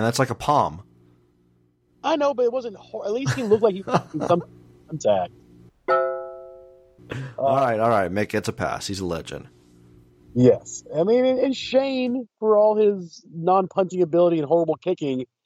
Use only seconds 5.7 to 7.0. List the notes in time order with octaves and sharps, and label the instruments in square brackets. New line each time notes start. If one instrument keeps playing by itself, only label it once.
[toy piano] F#4 C5 E5 G#5 E6